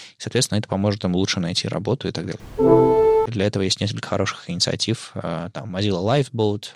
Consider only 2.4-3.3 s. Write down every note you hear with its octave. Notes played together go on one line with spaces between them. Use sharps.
C3 E3 A4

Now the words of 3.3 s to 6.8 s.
Для этого есть несколько хороших инициатив, э, там, Mozilla Lifeboat.